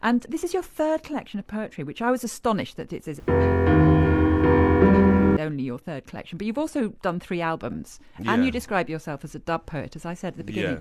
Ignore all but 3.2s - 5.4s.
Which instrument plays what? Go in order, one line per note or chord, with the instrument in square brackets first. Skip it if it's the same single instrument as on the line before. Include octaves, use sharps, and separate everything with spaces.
[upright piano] F1
D#2
D#3
F1
G3
D#3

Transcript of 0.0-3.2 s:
And this is your third collection of poetry, which I was astonished that it is